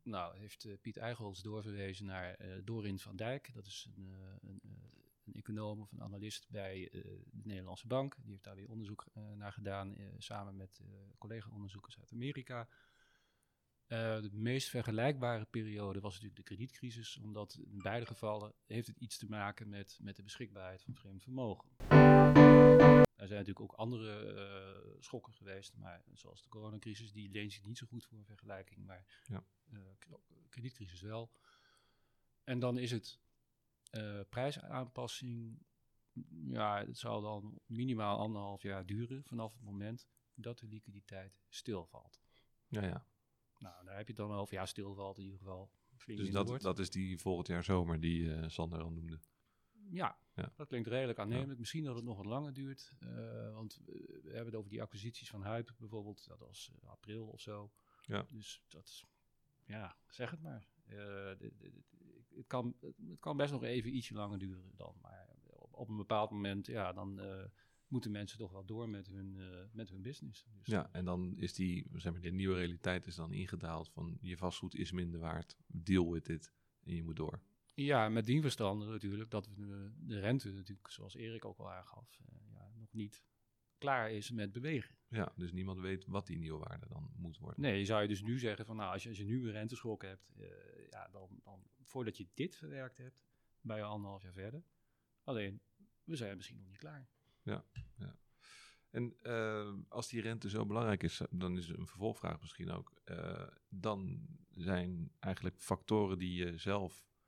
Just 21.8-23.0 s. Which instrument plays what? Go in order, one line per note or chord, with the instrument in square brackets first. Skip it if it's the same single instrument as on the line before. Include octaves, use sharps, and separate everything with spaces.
[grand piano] D3 B3 D4 [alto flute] G4
[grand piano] D3 B3 D4 [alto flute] B4
[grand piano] D3 B3 D4